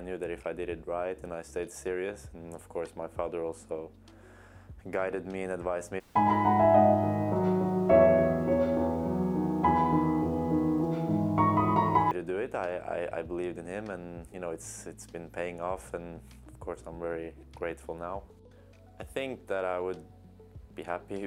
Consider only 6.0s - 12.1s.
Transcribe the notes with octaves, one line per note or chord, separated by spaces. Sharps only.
G#2 G#5 B5
A#5
G#5 B5
G#2 F#5 A#5
E5 G#5
G#2 D#5 F#5
D#3
F#3
F#3
E2 C#5 E5
E2
E2 C#5
E2
F#3
D#3
E2 G#5 B5
D#3
E2
D#3
E3
G#2
G#2 A#5 C#6
B5 D#6
E3
A#5 C#6
G#5 B5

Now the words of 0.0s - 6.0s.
knew that if I did it right and I stayed serious and of course my father also guided me and advised me